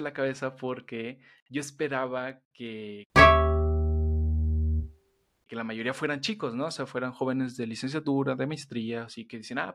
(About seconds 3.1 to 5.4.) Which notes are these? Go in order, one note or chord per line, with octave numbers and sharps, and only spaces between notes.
D#2 G4 C#5 E5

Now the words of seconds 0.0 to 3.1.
la cabeza porque yo esperaba que,